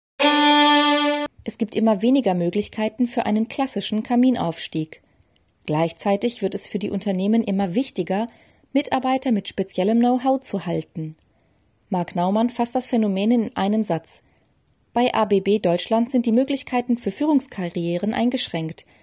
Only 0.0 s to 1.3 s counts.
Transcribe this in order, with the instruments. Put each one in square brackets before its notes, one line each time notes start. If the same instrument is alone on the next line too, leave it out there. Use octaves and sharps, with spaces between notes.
[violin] D4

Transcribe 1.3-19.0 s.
es gibt immer weniger Möglichkeiten für einen klassischen Kaminaufstieg. Gleichzeitig wird es für die Unternehmen immer wichtiger, Mitarbeiter mit speziellem Know-how zu halten. Mark Naumann fasst das Phänomen in einem Satz. Bei ABB Deutschland sind die Möglichkeiten für Führungskarrieren eingeschränkt.